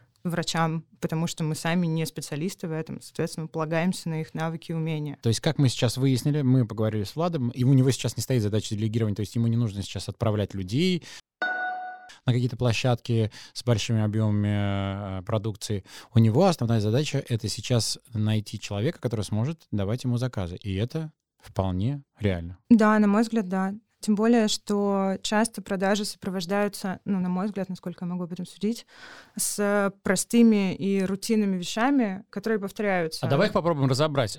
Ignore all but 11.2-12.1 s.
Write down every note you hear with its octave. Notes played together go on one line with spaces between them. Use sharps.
F#5